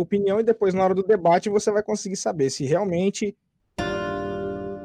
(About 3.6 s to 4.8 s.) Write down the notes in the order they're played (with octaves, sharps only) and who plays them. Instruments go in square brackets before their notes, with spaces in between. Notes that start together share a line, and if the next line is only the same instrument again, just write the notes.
[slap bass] D#1 G2 E3 [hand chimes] D4 D5 F#6 [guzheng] F4 [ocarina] G4